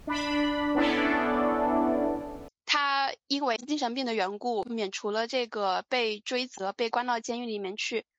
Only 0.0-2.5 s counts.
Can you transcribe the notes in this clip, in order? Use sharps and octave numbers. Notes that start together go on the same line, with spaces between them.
D4 B5
B3 C#4 D4 E4 A4 D5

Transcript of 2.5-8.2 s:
他因为精神病的缘故，免除了这个被追责、被关到监狱里面去。